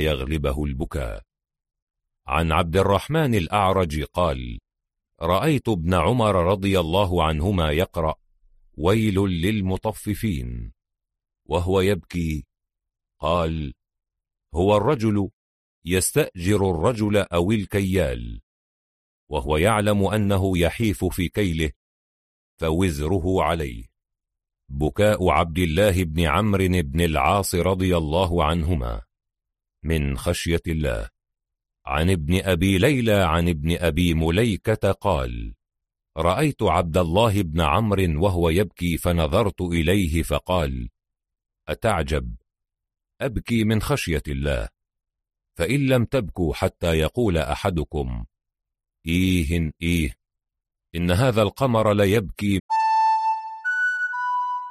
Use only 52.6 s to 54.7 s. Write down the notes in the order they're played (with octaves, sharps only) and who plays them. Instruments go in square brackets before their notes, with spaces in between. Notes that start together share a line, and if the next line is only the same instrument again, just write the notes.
[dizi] A5
F#6
B5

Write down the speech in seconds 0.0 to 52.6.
يغلبه البكاء. عن عبد الرحمن الأعرج قال رأيت ابن عمر رضي الله عنهما يقرأ ويل للمطففين وهو يبكي قال هو الرجل يستأجر الرجل أو الكيال وهو يعلم أنه يحيف في كيله فوزره عليه. بكاء عبد الله بن عمرو بن العاص رضي الله عنهما من خشية الله. عن ابن أبي ليلى عن ابن أبي مليكة قال رأيت عبد الله بن عمرو وهو يبكي فنظرت إليه فقال أتعجب؟ أبكي من خشية الله. فإن لم تبكوا حتى يقول أحدكم إيه إيه إن هذا القمر ليبكي